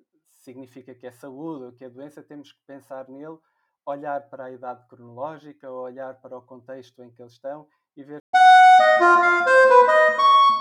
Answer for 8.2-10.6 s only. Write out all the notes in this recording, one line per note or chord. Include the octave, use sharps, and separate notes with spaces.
F#5
D#5
F4
F5
C5
B4
D#5
C#6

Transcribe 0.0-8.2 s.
significa que é saúde ou que é doença, temos que pensar nele, olhar para a idade cronológica, olhar para o contexto em que eles estão e ver